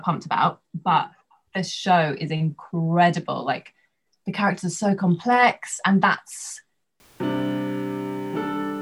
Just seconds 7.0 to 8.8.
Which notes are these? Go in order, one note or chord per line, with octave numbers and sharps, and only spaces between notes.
C3 G3 D4
G3 D4 A4